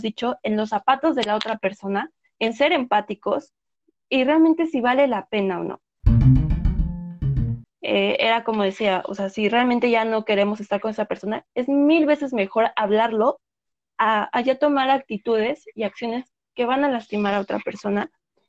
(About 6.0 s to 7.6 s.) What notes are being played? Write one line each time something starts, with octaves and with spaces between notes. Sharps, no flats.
A#2
C3
D#3
F3
F#3
F3
C#3
A#2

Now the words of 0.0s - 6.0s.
dicho, en los zapatos de la otra persona, en ser empáticos y realmente si vale la pena o no.